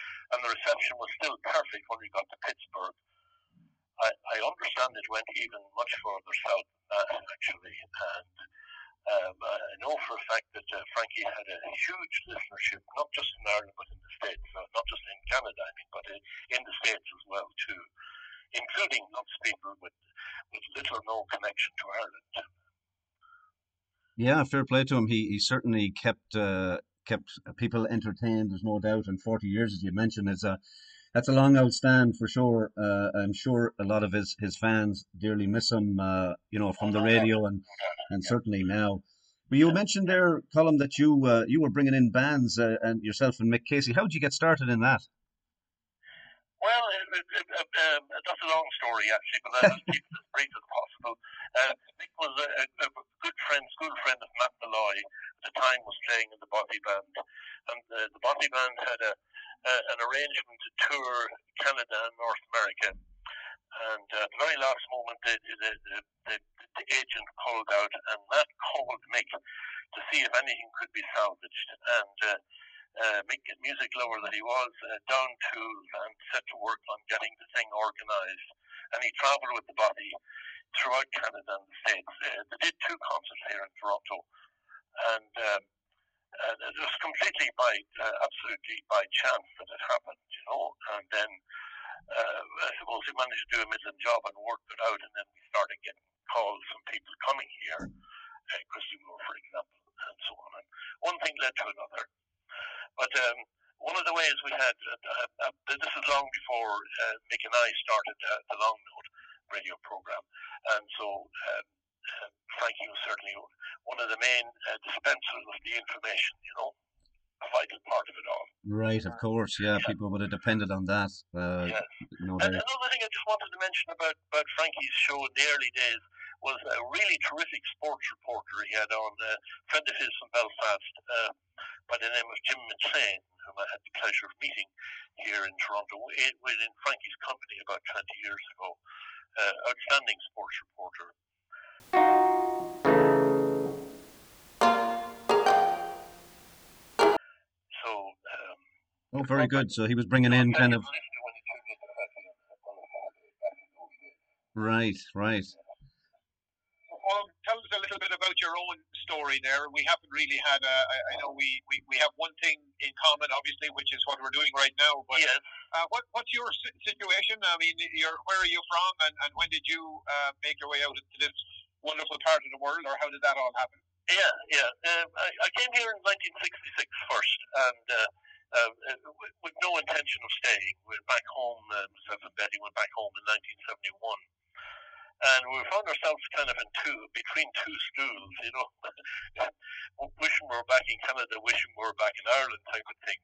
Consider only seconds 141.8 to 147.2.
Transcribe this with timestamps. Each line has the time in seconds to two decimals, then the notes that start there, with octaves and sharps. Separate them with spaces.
141.93 D#4 F4 F#4
142.85 C#3 E3 A3 D#4
144.61 A#3 F4
145.29 G#4 A#4
145.46 F3 D#5 G5
146.99 E4 G#4 A#4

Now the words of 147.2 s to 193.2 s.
So. Um, oh, very good. So he was bringing in kind of. Right, right. Well, tell us a little bit about your own story there. We haven't really had a. I know we, we, we have one thing in common, obviously, which is what we're doing right now. But yes. uh, what what's your situation? I mean, you're, where are you from, and, and when did you uh, make your way out into this wonderful part of the world, or how did that all happen? Yeah, yeah. Um, I, I came here in 1966 first, and uh, uh, with, with no intention of staying. We went back home, uh, myself and Betty went back home in 1971. And we found ourselves kind of in two, between two stools, you know, wishing we were back in Canada, wishing we were back in Ireland type of thing,